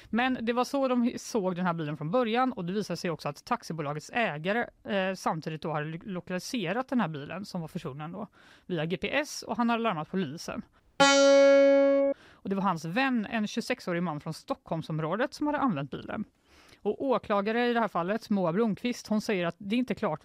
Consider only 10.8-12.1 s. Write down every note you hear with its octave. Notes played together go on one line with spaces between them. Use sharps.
C#4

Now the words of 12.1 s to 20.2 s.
Och det var hans vän, en 26-årig man från Stockholmsområdet som hade använt bilen. Och åklagare i det här fallet, Moa Blomqvist, hon säger att det är inte klart